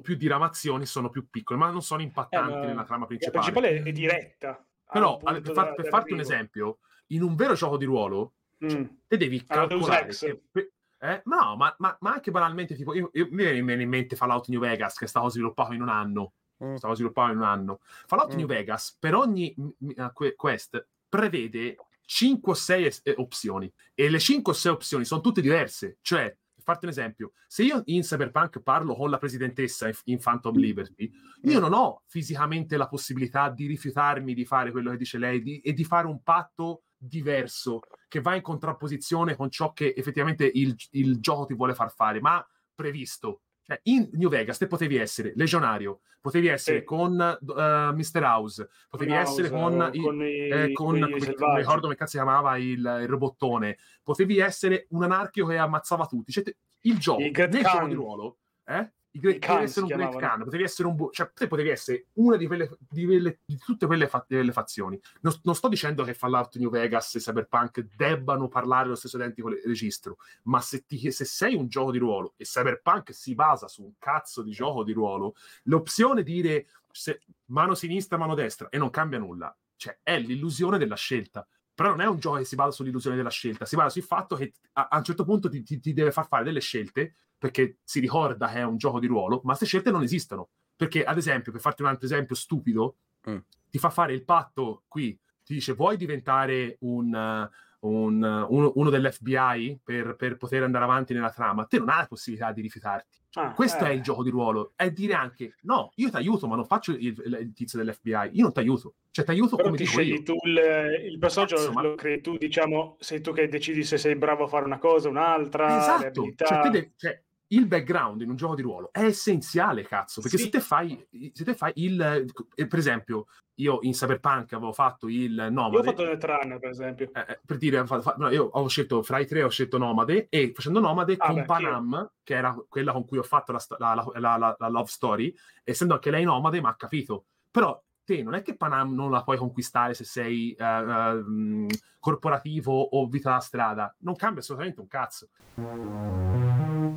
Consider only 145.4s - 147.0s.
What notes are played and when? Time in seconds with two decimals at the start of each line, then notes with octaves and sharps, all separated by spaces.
145.58 A#2
145.83 G#2
146.09 F#2
146.34 B2
146.59 D#3